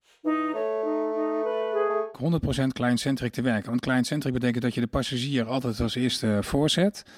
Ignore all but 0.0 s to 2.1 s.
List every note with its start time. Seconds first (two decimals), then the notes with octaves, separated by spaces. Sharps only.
0.25 E3 D#4
0.54 A3 C#5
0.83 D#4
1.14 D#4
1.43 B4
1.72 G#4
1.89 A3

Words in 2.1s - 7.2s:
100% client-centric te werken. Want client-centric betekent dat je de passagier altijd als eerste voorzet.